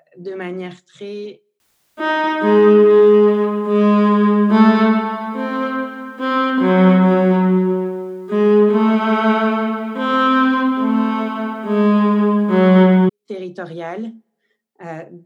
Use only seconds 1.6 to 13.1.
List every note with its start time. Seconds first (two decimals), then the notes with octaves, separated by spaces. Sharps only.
1.99 D#4
2.42 G#3
2.83 G#3
3.67 G#3
4.51 A3
5.35 C4
6.20 C4
6.61 F#3
7.04 F#3
8.30 G#3
8.72 A3
9.98 C4
10.81 A3
11.66 G#3
12.49 F#3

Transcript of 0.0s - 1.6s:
de manière très